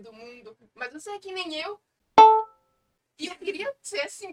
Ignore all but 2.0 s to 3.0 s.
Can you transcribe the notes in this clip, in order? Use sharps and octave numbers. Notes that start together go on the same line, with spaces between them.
A4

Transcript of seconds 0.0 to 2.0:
do mundo. Mas você é que nem eu.